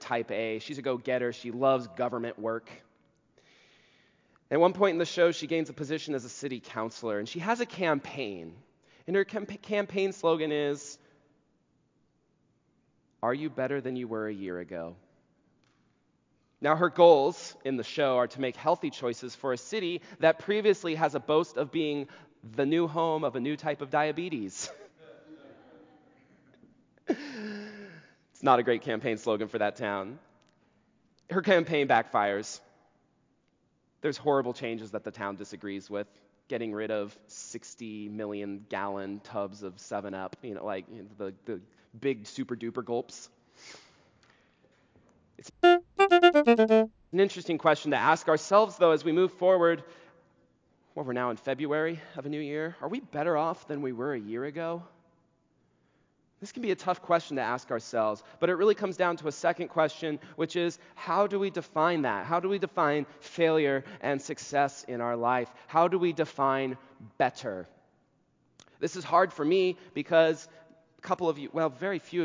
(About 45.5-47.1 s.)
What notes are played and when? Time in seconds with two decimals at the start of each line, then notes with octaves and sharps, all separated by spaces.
45.63 F4
45.99 G4
46.11 F4
46.23 F4
46.35 D4
46.47 A#3
46.58 A3
46.70 A3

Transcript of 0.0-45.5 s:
type A. She's a go getter. She loves government work. At one point in the show, she gains a position as a city councilor, and she has a campaign. And her campaign slogan is Are you better than you were a year ago? Now, her goals in the show are to make healthy choices for a city that previously has a boast of being the new home of a new type of diabetes. it's not a great campaign slogan for that town. Her campaign backfires. There's horrible changes that the town disagrees with. Getting rid of 60 million gallon tubs of 7 Up, you know, like you know, the, the big super duper gulps. It's